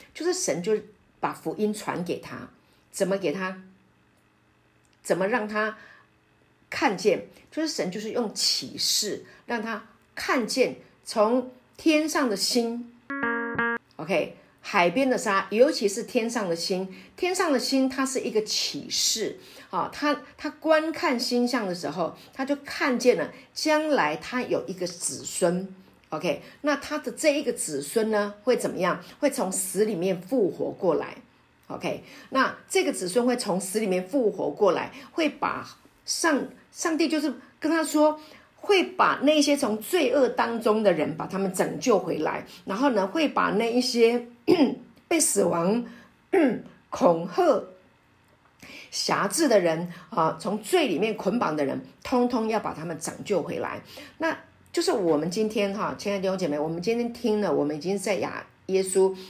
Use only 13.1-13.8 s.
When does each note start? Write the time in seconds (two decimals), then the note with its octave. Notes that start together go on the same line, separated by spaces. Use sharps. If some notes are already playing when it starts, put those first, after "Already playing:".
Already playing: C#4
13.23 A#3
13.59 A#3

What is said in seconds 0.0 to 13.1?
就是神就把福音传给他，怎么给他？怎么让他看见？就是神就是用启示让他看见从天上的星